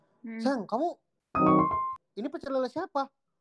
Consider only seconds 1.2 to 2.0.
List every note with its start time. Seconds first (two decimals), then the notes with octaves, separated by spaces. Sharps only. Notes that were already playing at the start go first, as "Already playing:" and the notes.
1.35 D#3 F#3 C4 D#4 D#6
1.46 C#6
1.59 C6
1.71 C6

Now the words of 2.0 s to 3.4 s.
ini pecel lele siapa?